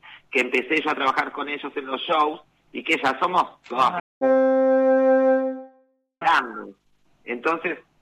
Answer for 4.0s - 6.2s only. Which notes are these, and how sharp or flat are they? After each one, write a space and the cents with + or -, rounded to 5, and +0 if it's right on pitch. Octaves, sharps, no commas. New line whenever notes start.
C4 +10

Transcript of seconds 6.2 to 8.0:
grandes. Entonces,